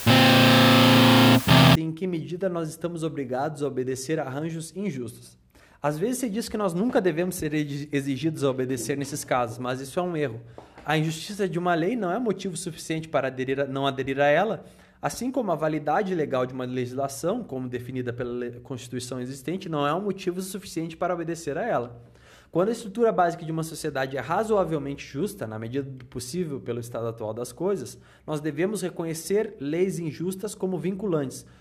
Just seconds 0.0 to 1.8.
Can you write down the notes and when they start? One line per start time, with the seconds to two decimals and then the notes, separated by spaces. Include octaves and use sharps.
0.07 A#2 C4
1.48 E2 C3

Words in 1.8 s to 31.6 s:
e em que medida nós estamos obrigados a obedecer a arranjos injustos. Às vezes se diz que nós nunca devemos ser exigidos a obedecer nesses casos, mas isso é um erro. A injustiça de uma lei não é motivo suficiente para aderir a, não aderir a ela, Assim como a validade legal de uma legislação, como definida pela Constituição existente, não é um motivo suficiente para obedecer a ela. Quando a estrutura básica de uma sociedade é razoavelmente justa, na medida do possível pelo estado atual das coisas, nós devemos reconhecer leis injustas como vinculantes,